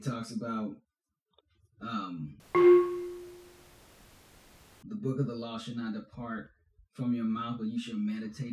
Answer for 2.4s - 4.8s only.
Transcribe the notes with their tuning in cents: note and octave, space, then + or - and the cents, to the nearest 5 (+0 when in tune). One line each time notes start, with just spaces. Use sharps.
F4 +20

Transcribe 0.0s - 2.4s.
talks about um,